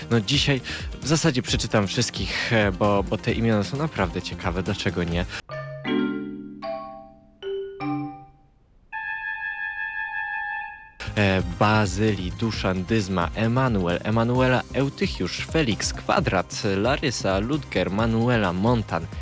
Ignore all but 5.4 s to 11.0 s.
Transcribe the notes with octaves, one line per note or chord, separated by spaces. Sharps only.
C#3 D#5 A6
G#3 B3 C#4 D4 F#4 A4
F6
E5 G5 C#6
G4
C#3 D4 G5
G#5 A5